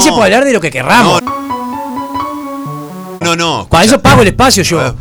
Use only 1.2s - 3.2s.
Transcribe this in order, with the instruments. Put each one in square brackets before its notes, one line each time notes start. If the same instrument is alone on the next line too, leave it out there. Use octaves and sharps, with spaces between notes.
[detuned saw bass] B3
[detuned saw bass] C#4 [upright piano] C#6
[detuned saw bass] B3 [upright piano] B5
[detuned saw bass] C#4 [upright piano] A5
[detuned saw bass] B3
[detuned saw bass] C#4 [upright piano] B5
[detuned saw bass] C#4
[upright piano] B5
[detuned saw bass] D4 [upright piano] C#6
[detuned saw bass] C#4
D3
F#3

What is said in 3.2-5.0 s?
No, no, no. Para eso pago el espacio yo.